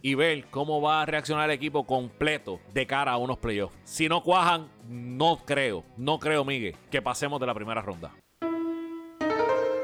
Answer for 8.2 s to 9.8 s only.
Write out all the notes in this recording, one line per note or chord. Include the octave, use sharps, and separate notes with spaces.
E4
D#4
A4
A#4
C5